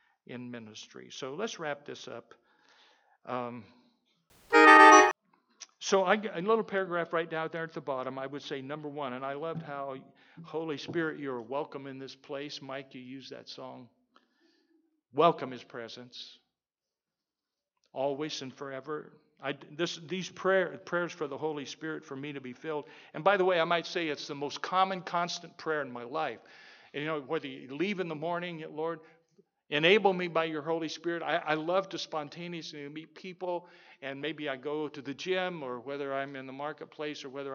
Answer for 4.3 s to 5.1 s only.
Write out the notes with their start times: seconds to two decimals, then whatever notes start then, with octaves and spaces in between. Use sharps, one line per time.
4.53 D#4 G#4 A#4 D#5
4.66 G4 A4
4.78 G4 A4
4.91 F#4 G#4